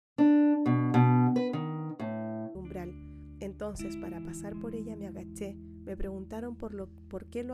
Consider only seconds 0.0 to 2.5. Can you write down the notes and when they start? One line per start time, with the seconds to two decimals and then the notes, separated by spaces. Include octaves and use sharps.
0.18 D4
0.66 B2
0.94 B2
1.36 B4
1.53 D#3
1.99 A2